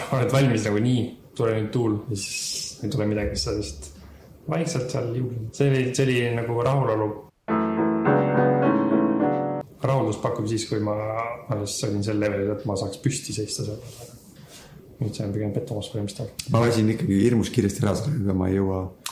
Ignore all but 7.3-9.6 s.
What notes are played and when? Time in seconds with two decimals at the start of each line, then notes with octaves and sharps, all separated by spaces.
7.48 F#2 E3 A3
7.77 F#2 E3 A3
8.05 C#2 C#3 F#3 B3 D4
8.34 C#2 C#3 F#3 B3 D4
8.62 G#2 E3 A3 C#4
8.91 G#2 E3 A3 C#4
9.20 C#3 F#3 B3 D4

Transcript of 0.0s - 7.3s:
oled valmis nagu nii, tule nüüd tuul ja siis ei tule midagi, siis sa lihtsalt vaikselt seal liugled. see oli, see oli nagu rahulolu,